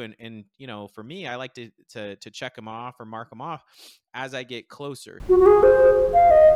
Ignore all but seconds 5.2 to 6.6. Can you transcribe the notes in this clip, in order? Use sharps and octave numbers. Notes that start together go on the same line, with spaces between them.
F#4
F#4
G#4
C5
F5
D#5